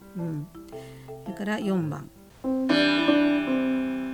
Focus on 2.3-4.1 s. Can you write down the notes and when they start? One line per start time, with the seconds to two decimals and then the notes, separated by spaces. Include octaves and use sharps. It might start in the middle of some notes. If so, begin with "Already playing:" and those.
2.44 C4
2.69 E3 G3 D4
2.97 E4
3.08 D4
3.47 C4